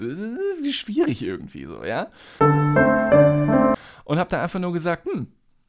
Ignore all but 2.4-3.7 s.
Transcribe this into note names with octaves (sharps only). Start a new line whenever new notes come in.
D3 A4
A3 C4 C5
D3 D5
A3 C4